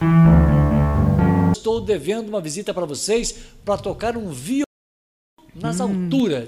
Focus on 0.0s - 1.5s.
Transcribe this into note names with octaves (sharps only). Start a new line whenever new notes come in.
E3
D2
D2
D2
G2
F3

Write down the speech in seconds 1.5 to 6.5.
Estou devendo uma visita para vocês para tocar um violão nas hum, alturas.